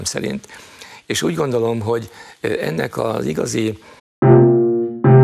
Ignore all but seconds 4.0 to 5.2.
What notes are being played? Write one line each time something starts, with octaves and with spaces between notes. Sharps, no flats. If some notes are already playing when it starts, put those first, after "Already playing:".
C3
A#2
C3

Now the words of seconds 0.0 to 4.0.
szerint. És úgy gondolom, hogy ennek az igazi